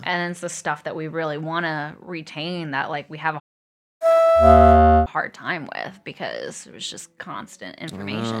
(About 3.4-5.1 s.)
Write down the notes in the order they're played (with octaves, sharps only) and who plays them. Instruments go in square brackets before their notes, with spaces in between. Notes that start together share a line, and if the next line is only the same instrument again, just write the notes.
[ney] E5
[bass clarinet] D#2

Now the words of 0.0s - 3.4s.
And it's the stuff that we really want to retain that like we have a